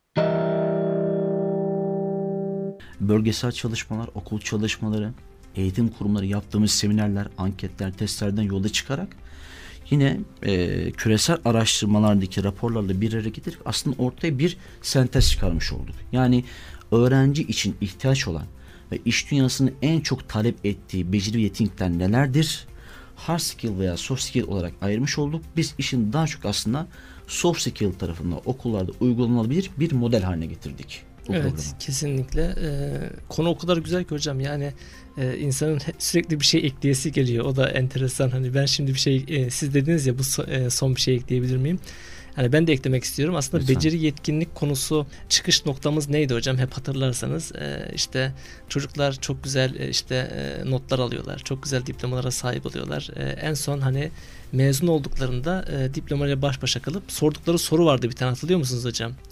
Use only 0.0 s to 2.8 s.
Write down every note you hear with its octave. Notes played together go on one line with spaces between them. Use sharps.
E3 G3 A#4 D#5 E5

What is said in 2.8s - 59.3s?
Bölgesel çalışmalar, okul çalışmaları, eğitim kurumları yaptığımız seminerler, anketler, testlerden yola çıkarak yine e, küresel araştırmalardaki raporlarla bir araya getirip aslında ortaya bir sentez çıkarmış olduk. Yani öğrenci için ihtiyaç olan ve iş dünyasının en çok talep ettiği beceri ve yetenekler nelerdir? Hard skill veya soft skill olarak ayırmış olduk. Biz işin daha çok aslında soft skill tarafında okullarda uygulanabilir bir model haline getirdik. Evet programı. kesinlikle. Ee, konu o kadar güzel ki hocam yani e, insanın sürekli bir şey ekleyesi geliyor. O da enteresan. Hani ben şimdi bir şey e, siz dediniz ya bu so, e, son bir şey ekleyebilir miyim? Hani ben de eklemek istiyorum. Aslında Lütfen. beceri yetkinlik konusu çıkış noktamız neydi hocam? Hep hatırlarsanız e, işte çocuklar çok güzel e, işte e, notlar alıyorlar. Çok güzel diplomalara sahip oluyorlar. E, en son hani mezun olduklarında e, diplomayla baş başa kalıp sordukları soru vardı bir tane hatırlıyor musunuz hocam?